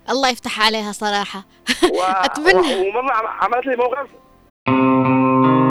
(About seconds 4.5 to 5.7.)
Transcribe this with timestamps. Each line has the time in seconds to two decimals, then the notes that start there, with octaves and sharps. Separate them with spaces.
4.68 C3
5.05 C3
5.44 D#3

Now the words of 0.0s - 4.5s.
الله يفتح عليها صراحة. و... أتمنى. و... ومره عم- عملت لي موقف.